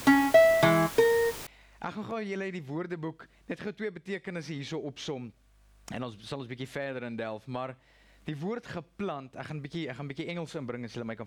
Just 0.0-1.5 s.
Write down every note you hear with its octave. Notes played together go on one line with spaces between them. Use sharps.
C#4
E5
E3 G#3
A#4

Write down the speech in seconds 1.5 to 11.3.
ek gaan gou julle die woordeboek net gou twee betekenisse hierso opsom en ons sal ons bietjie verder in delf, maar die woord geplant, ek gaan bietjie ek gaan bietjie Engels inbring as julle my kan